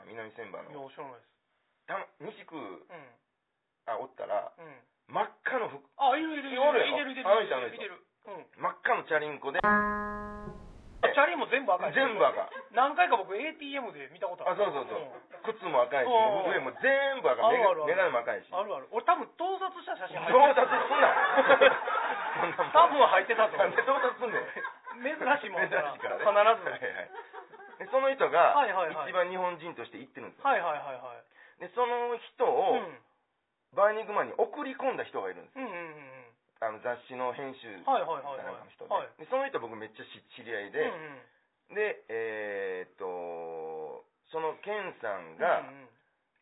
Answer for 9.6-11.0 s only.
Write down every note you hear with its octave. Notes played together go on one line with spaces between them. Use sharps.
G#3